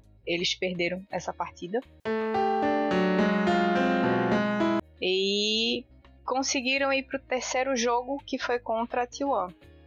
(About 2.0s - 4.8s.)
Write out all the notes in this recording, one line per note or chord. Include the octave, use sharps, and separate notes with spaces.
A3
G4
D4
F#3
G#3
F4
C4
B2
G#3
E4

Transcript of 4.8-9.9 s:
E conseguiram ir para o terceiro jogo, que foi contra a T1.